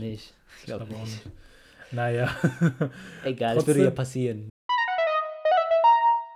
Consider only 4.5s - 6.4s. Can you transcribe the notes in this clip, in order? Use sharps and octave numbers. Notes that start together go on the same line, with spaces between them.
B5
A#5
F#5
E5
D#5
D#5
F#5
E5
E5
A#5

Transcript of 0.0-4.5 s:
nicht. Ich glaube glaub auch nicht. Naja. Egal, das würde ja passieren.